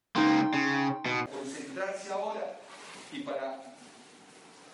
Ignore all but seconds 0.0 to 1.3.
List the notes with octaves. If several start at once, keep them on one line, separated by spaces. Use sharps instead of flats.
C#2 A#3 D#4 G5 C6
C#3
B2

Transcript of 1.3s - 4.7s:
concentrarse ahora y para